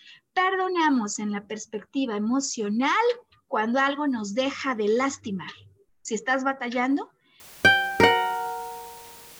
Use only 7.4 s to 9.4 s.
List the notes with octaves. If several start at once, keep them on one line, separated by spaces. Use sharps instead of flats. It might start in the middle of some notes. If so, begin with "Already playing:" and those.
G5
A#4 F#5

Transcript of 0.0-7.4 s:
perdonamos en la perspectiva emocional cuando algo nos deja de lastimar. Si estás batallando,